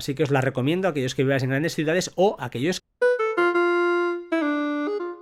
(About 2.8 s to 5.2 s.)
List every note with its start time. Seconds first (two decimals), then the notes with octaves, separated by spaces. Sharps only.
3.02 B4
3.20 A4
3.37 F4
3.55 F4
4.32 E4
4.42 D4
4.88 G#4
5.00 F4